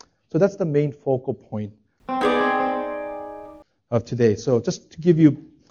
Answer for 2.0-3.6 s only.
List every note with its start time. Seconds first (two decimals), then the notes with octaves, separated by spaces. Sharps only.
2.09 C4
2.21 B3 D#4 G#4 D5
2.40 C4
2.60 C4